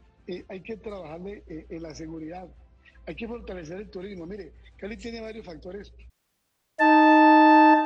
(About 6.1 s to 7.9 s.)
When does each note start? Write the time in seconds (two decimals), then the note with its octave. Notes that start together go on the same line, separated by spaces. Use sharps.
6.80 D#4 A5